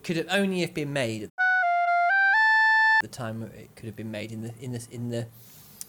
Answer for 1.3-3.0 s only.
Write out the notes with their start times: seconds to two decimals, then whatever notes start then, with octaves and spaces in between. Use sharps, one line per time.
1.39 F#5
1.63 F5
1.86 F5
2.10 G5
2.34 A5